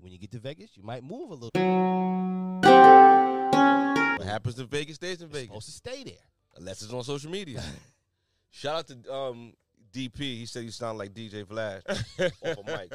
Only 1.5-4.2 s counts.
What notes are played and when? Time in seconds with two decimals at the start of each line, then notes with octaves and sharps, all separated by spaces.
1.55 F#3
2.63 C4 G4 F#5
2.84 A4
3.53 C#4
3.96 A#4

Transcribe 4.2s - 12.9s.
What happens in Vegas stays in You're Vegas. supposed to stay there. Unless it's on social media. Shout out to um, DP. He said you sound like DJ Flash off a mic.